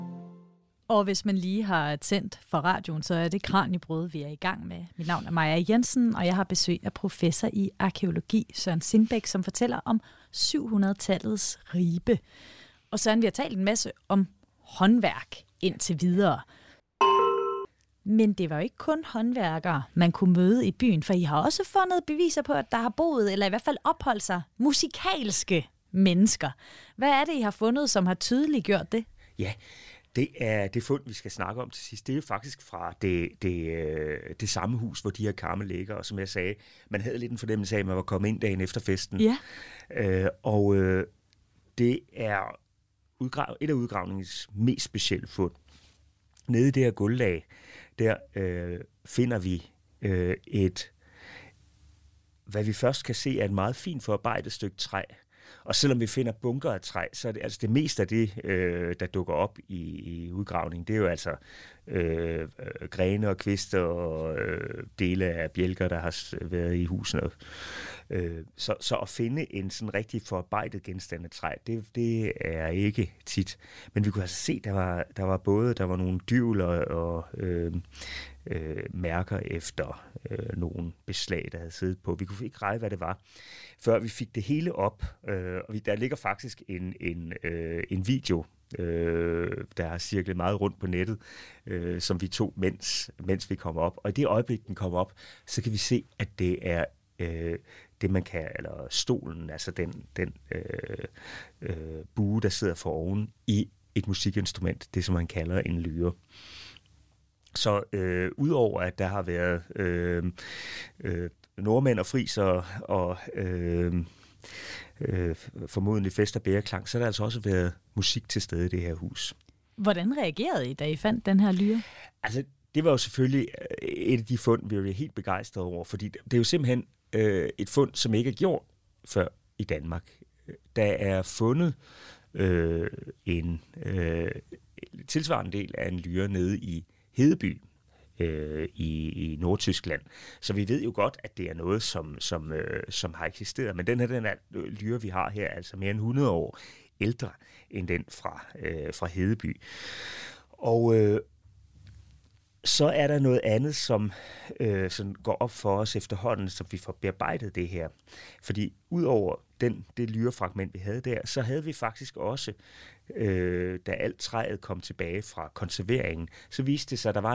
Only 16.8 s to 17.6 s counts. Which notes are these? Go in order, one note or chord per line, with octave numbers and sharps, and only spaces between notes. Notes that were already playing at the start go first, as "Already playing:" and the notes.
G4 A#5 C6
A#4
A#4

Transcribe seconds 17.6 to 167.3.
Men det var jo ikke kun håndværkere, man kunne møde i byen, for I har også fundet beviser på, at der har boet, eller i hvert fald opholdt sig, musikalske mennesker. Hvad er det, I har fundet, som har tydeliggjort det? Ja, det er det fund, vi skal snakke om til sidst. Det er faktisk fra det, det, øh, det samme hus, hvor de her karme ligger. Og som jeg sagde, man havde lidt en fornemmelse af, at man var kommet ind dagen efter festen. Ja. Øh, og øh, det er udgrav, et af udgravningens mest specielle fund. Nede i det her guldlag, der øh, finder vi øh, et, hvad vi først kan se er et meget fint forarbejdet stykke træ, og selvom vi finder bunker af træ, så er det altså det meste af det, øh, der dukker op i, i udgravningen, det er jo altså øh, øh grene og kvister og øh, dele af bjælker, der har været i husene. Øh, så, så at finde en sådan rigtig forarbejdet genstand af træ, det, det er ikke tit. Men vi kunne altså se, der var, der var både der var nogle dyvler og øh, øh, mærker efter øh, nogle beslag, der havde siddet på. Vi kunne ikke regne, hvad det var, før vi fik det hele op. Øh, og vi, der ligger faktisk en, en, øh, en video øh, der har cirklet meget rundt på nettet, øh, som vi tog, mens, mens vi kom op. Og i det øjeblik, den kom op, så kan vi se, at det er øh, det, man kan, eller stolen, altså den, den øh, øh, bue, der sidder for oven i et musikinstrument, det som man kalder en lyre. Så øh, udover at der har været øh, øh, nordmænd og friser og øh, øh, formodentlig fest og bæreklang, så har der altså også været musik til stede i det her hus. Hvordan reagerede I, da I fandt den her lyre? Altså, det var jo selvfølgelig øh, et af de fund, vi var helt begejstrede over, fordi det er jo simpelthen øh, et fund, som ikke er gjort før i Danmark. Der er fundet øh, en øh, tilsvarende del af en lyre nede i Hedeby øh, i, i Nordtyskland. Så vi ved jo godt, at det er noget, som, som, øh, som har eksisteret. Men den her den her lyre, vi har her, er altså mere end 100 år ældre end den fra, øh, fra Hedeby. Og, øh, så er der noget andet, som, øh, som går op for os efterhånden, som vi får bearbejdet det her. Fordi udover den, det lyrefragment, vi havde der, så havde vi faktisk også, øh, da alt træet kom tilbage fra konserveringen, så viste det sig, at der var